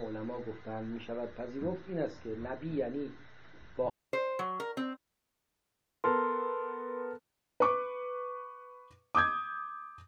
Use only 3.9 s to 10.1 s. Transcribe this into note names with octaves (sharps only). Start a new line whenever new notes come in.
C5
F#3
A#4
C4
B3 A4 A#4 C6
B4 C#6 D6
D6 D#6 G6 G#6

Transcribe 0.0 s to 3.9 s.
و علما گفتن می شود پذیرفت این است که نبی یعنی با